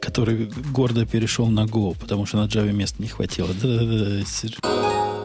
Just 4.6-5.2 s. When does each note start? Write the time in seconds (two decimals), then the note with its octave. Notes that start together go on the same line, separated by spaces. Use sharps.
4.63 G#2 F#3 B3 B4
4.83 G#5
4.90 A#5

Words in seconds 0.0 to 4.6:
который гордо перешел на Go, потому что на Java места не хватило.